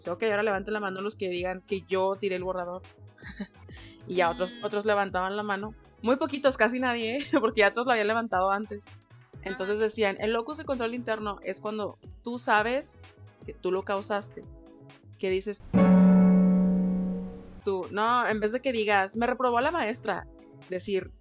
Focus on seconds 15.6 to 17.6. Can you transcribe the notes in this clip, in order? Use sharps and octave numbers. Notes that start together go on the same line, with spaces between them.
F#3 A#3 C4 D4 A4 C#5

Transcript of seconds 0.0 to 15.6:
dice, ok, ahora levanten la mano los que digan que yo tiré el borrador. y ya otros, mm. otros levantaban la mano. Muy poquitos, casi nadie, ¿eh? porque ya todos lo habían levantado antes. Entonces decían, el locus de control interno es cuando tú sabes que tú lo causaste. Que dices